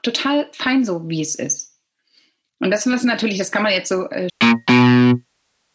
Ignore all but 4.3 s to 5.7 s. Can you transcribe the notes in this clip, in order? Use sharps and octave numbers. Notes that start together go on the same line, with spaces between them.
A#2
B2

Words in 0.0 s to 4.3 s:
total fein so, wie es ist. Und das was natürlich, das kann man jetzt so äh,